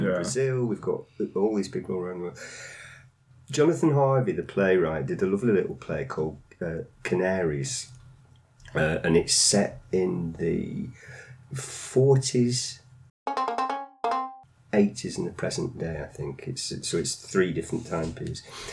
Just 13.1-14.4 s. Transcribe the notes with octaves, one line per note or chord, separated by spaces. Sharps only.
C#4
C4
A#3
C4
C#4
A#3
C4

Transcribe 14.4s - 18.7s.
eighties, and the present day. I think it's so it's three different time periods,